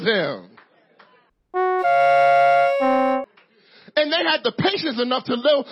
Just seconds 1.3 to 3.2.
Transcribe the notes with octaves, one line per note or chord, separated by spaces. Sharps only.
F#4
C#5 F5
C4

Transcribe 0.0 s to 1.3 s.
Him.